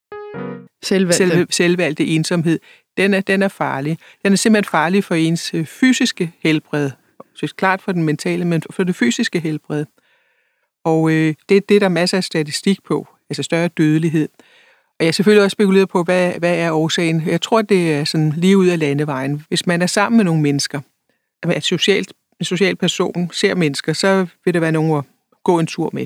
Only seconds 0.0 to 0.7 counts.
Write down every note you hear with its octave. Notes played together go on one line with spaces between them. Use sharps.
G#4
C#3 F#3 B3 A#4